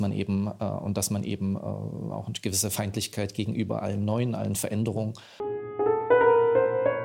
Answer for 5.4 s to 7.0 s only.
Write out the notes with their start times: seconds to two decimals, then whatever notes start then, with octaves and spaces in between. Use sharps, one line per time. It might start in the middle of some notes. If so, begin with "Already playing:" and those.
Already playing: G#4
5.79 G#4
5.86 A4
6.10 B4
6.21 A#4
6.55 C5
6.86 C#5